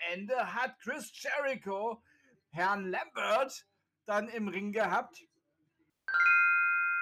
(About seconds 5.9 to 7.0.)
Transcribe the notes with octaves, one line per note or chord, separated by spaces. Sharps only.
G6
F6
C7
D#7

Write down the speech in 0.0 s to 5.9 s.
Ende hat Chris Jericho Herrn Lambert dann im Ring gehabt